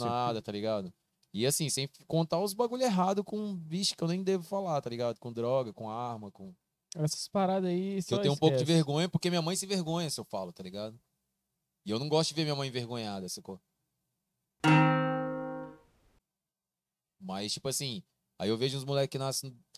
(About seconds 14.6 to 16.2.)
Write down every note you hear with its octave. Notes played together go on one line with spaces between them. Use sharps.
D#3 C4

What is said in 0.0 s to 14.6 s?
nada, tá ligado? E assim, sem contar os bagulho errado com bicho que eu nem devo falar, tá ligado? Com droga, com arma, com. Essas paradas aí. Que eu tenho um pouco de vergonha, porque minha mãe se vergonha se eu falo, tá ligado? E eu não gosto de ver minha mãe envergonhada, sacou?